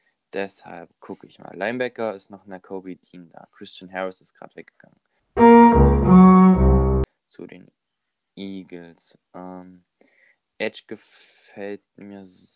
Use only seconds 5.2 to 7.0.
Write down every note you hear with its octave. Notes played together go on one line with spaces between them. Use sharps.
A#3
C#2
F#3
C2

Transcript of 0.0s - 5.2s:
deshalb gucke ich mal. Linebacker ist noch in der Kobe Dean da. Christian Harris ist gerade weggegangen